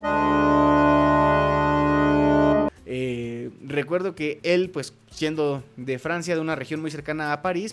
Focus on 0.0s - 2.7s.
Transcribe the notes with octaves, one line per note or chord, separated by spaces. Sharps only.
D2 G#3 D4 D#5